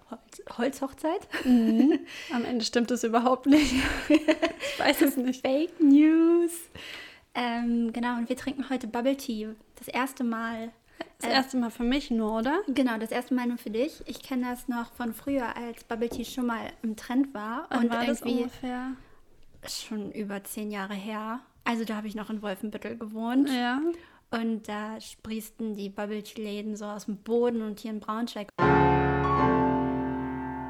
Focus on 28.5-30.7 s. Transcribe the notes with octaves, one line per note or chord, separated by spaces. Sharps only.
D2 C#3 F3 C6
C#6
C3 F3 A3 D4 C6